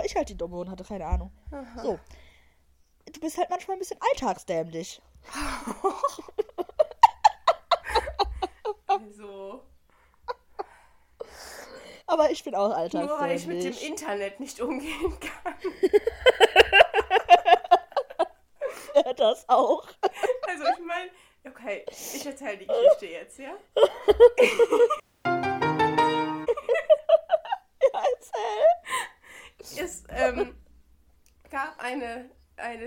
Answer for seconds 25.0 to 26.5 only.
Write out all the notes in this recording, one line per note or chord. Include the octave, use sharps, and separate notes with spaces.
C3 F4 F5
G4 G5
D#3 A#4 A#5
A4 A5
D#4 A#4 A#5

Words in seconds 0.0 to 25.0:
ich halt die Dumme und hatte keine Ahnung. So. Du bist halt manchmal ein bisschen alltagsdämlich. Also, Aber ich bin auch alltagsdämlich. nur weil ich mit dem Internet nicht umgehen kann. Ja, das auch. Also ich meine, okay, ich erzähle die Geschichte jetzt? Ja,